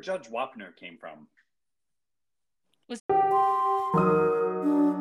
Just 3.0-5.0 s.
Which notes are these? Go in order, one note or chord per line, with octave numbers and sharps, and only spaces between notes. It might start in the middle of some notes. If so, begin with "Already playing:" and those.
G4
C6
F#3 D#4 A#4 D#6
D4